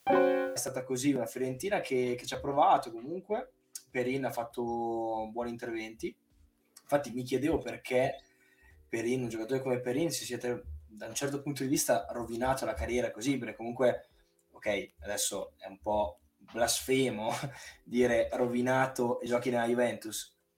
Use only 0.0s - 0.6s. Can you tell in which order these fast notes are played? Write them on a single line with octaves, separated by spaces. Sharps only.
G5 C#4 F#4 C5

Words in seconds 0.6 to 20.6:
stata, così, una Fiorentina che, che ci ha provato comunque, Perin ha fatto buoni interventi, Infatti mi chiedevo perché Perin, un giocatore come Perin, si siete da un certo punto di vista rovinato la carriera così, perché comunque, ok, adesso è un po' blasfemo dire rovinato e giochi nella Juventus,